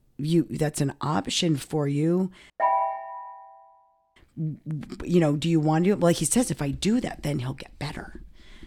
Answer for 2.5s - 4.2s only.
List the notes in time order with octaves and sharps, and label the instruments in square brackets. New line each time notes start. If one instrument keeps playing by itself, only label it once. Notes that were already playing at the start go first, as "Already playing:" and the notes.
[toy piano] E5 G5 G#5 B5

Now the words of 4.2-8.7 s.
You know, do you want to? Well, he says if I do that, then he'll get better.